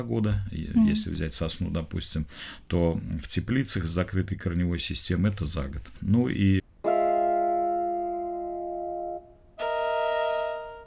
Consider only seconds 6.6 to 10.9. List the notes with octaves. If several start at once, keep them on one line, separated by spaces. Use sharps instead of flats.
G#3 F4 E5 F5
A#4 D#5 E5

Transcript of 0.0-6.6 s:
года, mm. если взять сосну, допустим, то в теплицах с закрытой корневой системой это за год. Ну и